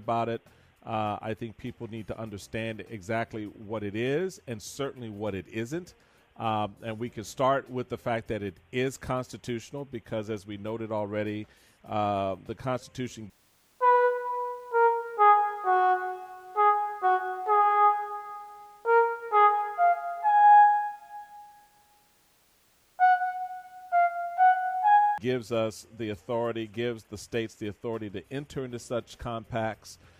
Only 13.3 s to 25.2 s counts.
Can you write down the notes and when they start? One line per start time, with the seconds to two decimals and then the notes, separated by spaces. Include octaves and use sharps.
13.82 B4
14.73 A#4
15.19 G#4
15.66 F#4
16.57 G#4
17.03 F#4
17.48 G#4
18.87 A#4
19.33 G#4
19.78 F5
20.25 G#5
23.00 F#5
23.92 F5
24.39 F#5
24.84 G#5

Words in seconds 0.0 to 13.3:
about it. Uh, I think people need to understand exactly what it is and certainly what it isn't. Um, and we can start with the fact that it is constitutional because, as we noted already, uh, the Constitution